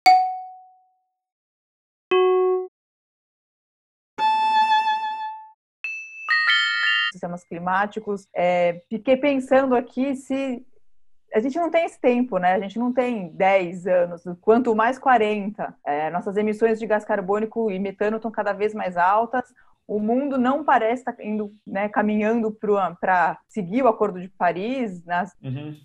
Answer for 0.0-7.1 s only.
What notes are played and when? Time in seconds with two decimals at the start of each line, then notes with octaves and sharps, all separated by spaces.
0.06 F#5
2.11 F#4
4.19 A5
5.84 E7
6.29 D#6 A#6 B6
6.47 F6 A6 B6 C#7 G7
6.83 A6 F7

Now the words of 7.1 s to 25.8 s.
sistemas climáticos. É, fiquei pensando aqui se a gente não tem esse tempo, né? A gente não tem 10 anos, quanto mais 40. É, nossas emissões de gás carbônico e metano estão cada vez mais altas. O mundo não parece estar tá indo, né, caminhando para seguir o Acordo de Paris. Né? Uhum.